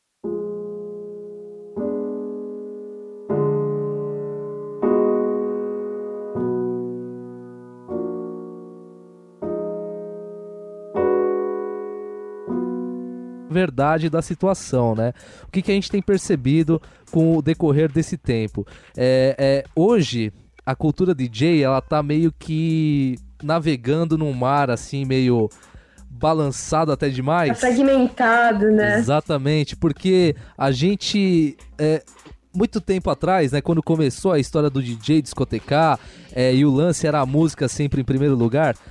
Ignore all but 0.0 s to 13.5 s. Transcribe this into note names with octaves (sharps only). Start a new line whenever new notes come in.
A#2 F3 G#3
G#3 B3 D4
D3 F3 G#3 D4
A#2 G#3 B3 D#4 F#4
B2 F#3 B3
F3 A#3 D4 F#4
F3 G#3 D#4
G#3 D4 F#4 B4
F#3 B3 F4